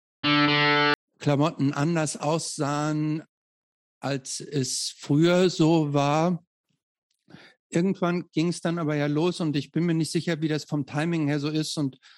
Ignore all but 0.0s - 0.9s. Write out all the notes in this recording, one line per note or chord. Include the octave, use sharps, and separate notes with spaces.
D3
D3